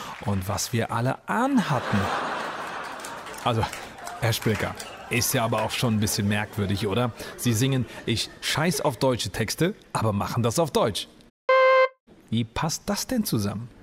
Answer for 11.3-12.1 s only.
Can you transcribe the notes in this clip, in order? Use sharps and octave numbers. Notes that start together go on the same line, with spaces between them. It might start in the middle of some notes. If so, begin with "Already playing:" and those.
C5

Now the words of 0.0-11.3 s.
und was wir alle anhatten. Also, Herr Spilker, ist ja aber auch schon ein bisschen merkwürdig, oder? Sie singen Ich scheiß auf deutsche Texte, aber machen das auf Deutsch.